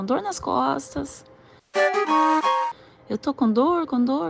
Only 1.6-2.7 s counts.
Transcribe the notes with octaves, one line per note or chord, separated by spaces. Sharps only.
G4 D5 F#5 G#5
G4 G#4
D#4 C#5 G#5 B5
C5 G#5 A#5 C#6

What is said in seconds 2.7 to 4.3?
Eu tô com dor, com dor.